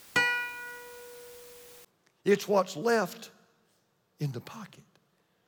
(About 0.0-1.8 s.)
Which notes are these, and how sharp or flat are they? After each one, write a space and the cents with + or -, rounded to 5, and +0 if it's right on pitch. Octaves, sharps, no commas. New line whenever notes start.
B4 -30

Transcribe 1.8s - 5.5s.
it's what's left in the pocket.